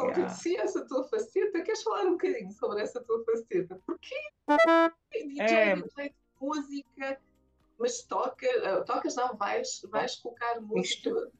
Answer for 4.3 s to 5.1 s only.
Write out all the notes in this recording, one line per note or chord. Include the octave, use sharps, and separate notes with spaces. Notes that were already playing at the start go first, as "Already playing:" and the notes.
D4
E5
E4